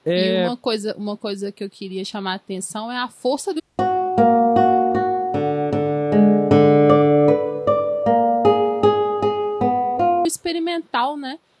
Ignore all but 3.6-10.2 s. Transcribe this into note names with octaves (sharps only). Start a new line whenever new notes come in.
F#4
A#3
F#4
F#4
D3
D3
G#3
D3
D5
B4
D5
A#3
G#4
G#4
G#4
B3
F4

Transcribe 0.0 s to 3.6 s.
É... E uma coisa, uma coisa que eu queria chamar a atenção é a força do